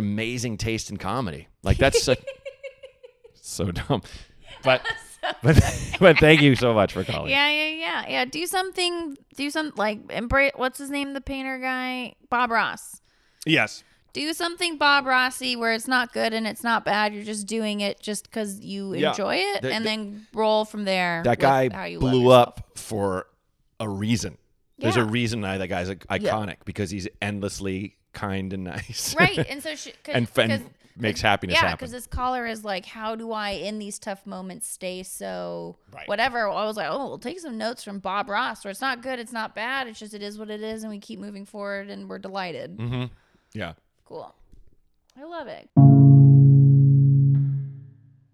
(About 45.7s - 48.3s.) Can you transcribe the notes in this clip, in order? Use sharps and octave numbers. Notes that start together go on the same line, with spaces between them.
A2 C#3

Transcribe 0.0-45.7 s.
amazing taste in comedy. Like that's such, so dumb, but but but thank you so much for calling. Yeah, yeah, yeah, yeah. Do something. Do some like embrace. What's his name? The painter guy, Bob Ross. Yes. Do something Bob Rossi where it's not good and it's not bad. You're just doing it just because you Yeah. enjoy it, and the- then roll from there. That guy blew up for a reason. There's a reason why that guy's iconic because he's endlessly kind and nice. right? And so she cause, And f- and 'cause- makes happiness yeah, happen. because this caller is like, how do I in these tough moments stay so Right. whatever? I was like, oh, we'll take some notes from Bob Ross, where it's not good, it's not bad, it's just it is what it is, and we keep moving forward, and we're delighted. Mm-hmm. Yeah. Cool. I love it.